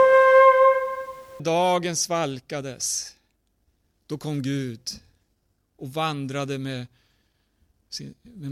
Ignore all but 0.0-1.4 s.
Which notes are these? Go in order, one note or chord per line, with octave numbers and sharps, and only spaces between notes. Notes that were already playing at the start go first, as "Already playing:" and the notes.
Already playing: C5